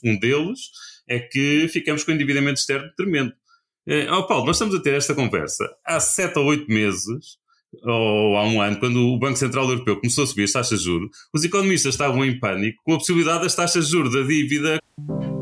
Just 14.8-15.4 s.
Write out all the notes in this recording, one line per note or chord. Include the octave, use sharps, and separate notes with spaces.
D3
C2 C3 D#3 G3 C4